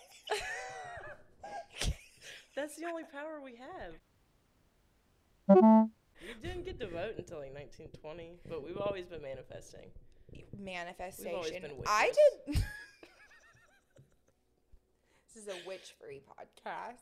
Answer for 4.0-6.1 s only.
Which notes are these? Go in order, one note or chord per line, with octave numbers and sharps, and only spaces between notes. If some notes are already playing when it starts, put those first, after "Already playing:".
G3
F#4
A3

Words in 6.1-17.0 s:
We didn't get to vote until like 1920, but we've always been manifesting. manifestation. We've always been I did. this is a witch-free podcast.